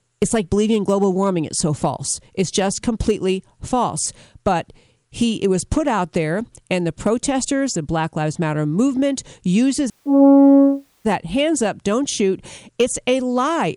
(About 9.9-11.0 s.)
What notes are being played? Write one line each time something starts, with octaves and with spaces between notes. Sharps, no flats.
C#4